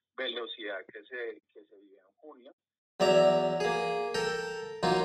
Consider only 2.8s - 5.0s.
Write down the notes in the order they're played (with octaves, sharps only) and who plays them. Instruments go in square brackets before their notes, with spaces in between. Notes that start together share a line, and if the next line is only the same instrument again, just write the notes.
[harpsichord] E2 F#3 D5 E5 A#5
A#3 G#4
A4 A#4 G5
F#3 A#3 D#4 F4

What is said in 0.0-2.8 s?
velocidad que se, que se vive en junio,